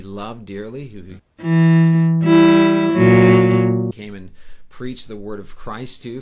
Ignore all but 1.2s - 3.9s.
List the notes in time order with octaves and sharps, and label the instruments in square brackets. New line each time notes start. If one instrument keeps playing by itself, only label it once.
[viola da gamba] E3
G3 E4
A#2 F#3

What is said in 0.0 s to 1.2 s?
loved dearly, who he mm-hmm.